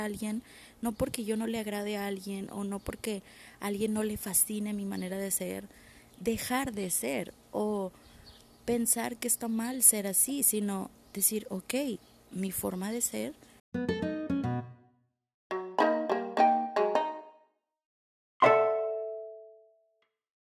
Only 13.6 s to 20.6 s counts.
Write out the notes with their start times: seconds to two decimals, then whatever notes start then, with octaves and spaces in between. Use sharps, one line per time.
13.74 B3
13.89 A4
14.02 D#4
14.30 C#4
14.44 B2
15.51 F#3
15.78 A#3 D#4 B5
16.09 G3 A#3
16.37 A#3 D#4 G5
16.76 F#3 G#3
16.95 D#4
18.42 A4 B4 D5 E5 F#5 C6